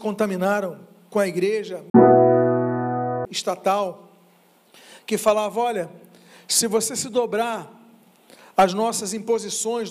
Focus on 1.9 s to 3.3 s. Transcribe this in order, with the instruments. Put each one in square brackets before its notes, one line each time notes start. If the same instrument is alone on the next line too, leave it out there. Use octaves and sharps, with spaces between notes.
[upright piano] B2 B3 E4